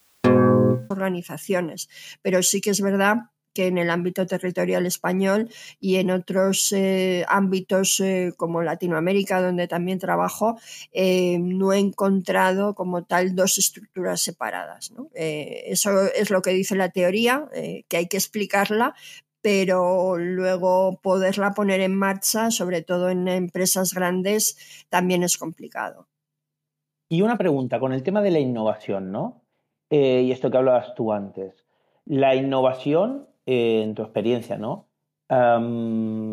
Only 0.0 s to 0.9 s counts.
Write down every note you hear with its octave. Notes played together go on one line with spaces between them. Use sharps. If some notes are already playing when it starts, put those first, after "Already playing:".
G#2 B2